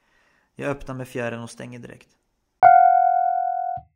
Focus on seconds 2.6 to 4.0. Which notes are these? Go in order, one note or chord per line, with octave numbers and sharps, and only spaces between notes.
F5 F#5